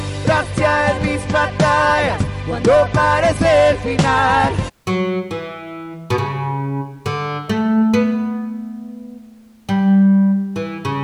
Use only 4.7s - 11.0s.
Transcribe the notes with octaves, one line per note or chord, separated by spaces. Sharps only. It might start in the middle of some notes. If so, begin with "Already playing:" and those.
F#3
E3
B2
C#3
D3
A3
B3
G3
E3
C#3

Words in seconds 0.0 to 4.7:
Gracia en mis batallas, cuando parece el final.